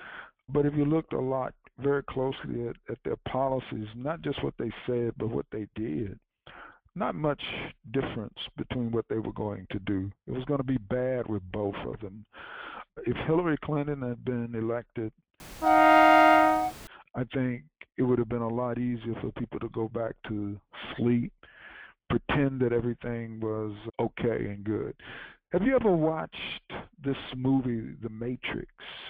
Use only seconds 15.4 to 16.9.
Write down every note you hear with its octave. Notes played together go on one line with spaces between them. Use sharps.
D#4 F5 F#5